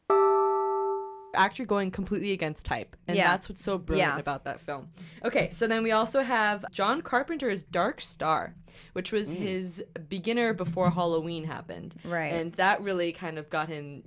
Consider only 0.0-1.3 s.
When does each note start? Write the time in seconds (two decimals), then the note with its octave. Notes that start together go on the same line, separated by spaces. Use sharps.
0.10 G4 E5 A5 D6 E6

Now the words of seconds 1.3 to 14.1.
actor going completely against type, and Yeah. that's what's so brilliant Yeah. about that film. Okay, so then we also have John Carpenter's Dark Star, which was his beginner before Halloween happened, Right. And that really kind of got him,